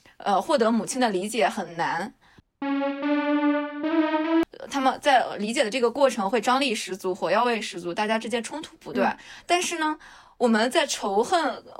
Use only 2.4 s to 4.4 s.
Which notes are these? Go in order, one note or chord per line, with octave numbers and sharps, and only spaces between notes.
C#4
D4
D#4
E4
D#4
E4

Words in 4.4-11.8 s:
他们在理解的这个过程会张力十足、火药味十足，大家之间冲突不断。但是呢，我们在仇恨